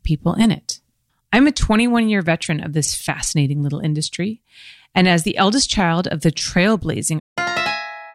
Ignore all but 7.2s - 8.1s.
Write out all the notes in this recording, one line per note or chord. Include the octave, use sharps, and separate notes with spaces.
F4
A#5
E5
G#5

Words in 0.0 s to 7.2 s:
people in it. I'm a 21 year veteran of this fascinating little industry. And as the eldest child of the trailblazing